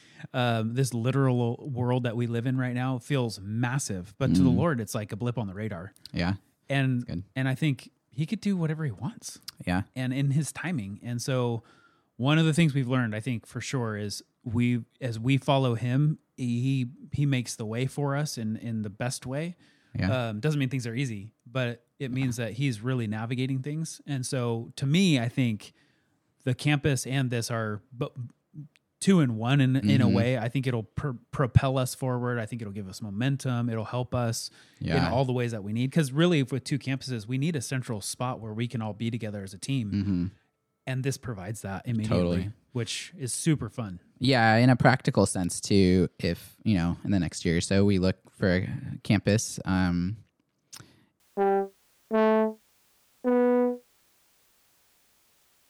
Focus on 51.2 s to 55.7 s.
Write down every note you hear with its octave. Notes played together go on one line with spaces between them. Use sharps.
G3
A3
B3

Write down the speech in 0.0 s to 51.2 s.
um, this literal world that we live in right now feels massive, but to the Lord, it's like a blip on the radar. yeah And and I think He could do whatever He wants yeah and in his timing. And so one of the things we've learned, I think for sure, is we as we follow him, he he makes the way for us in in the best way. yeah Um, doesn't mean things are easy, but it means that he's really navigating things. And so to me, I think the campus and this are two in one in, in a Mhm. way. I think it'll pr- propel us forward. I think it'll give us momentum. It'll help us in all the ways that we need. Because really, with two campuses, we need a central spot where we can all be together as a team. hmm And this provides that immediately, Totally. which is super fun. Yeah, in a practical sense too. If you know, in the next year or so, we look for a campus. Um,